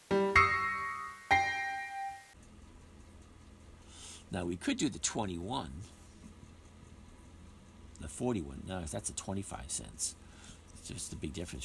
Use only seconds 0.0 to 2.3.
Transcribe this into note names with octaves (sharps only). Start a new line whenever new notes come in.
G3
C#6 D#6 E6 A#6 C7 C#7
G5 A#6 C7